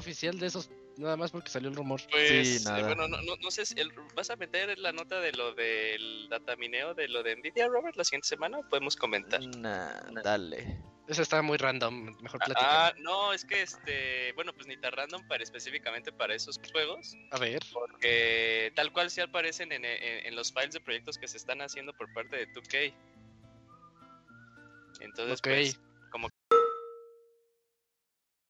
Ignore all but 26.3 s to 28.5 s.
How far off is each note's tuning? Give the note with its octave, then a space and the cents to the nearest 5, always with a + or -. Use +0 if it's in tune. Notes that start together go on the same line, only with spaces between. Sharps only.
A#4 +0 E6 -5